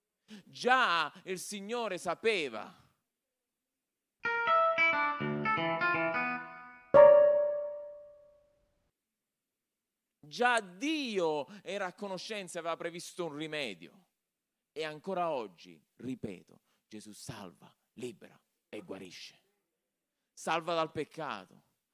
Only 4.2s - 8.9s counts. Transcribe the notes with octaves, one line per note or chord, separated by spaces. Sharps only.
A#4
E5
E4
D4
D2
A4
E3
F4
E3
B3
C#5 D5 A#5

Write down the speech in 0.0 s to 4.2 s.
Già il Signore sapeva.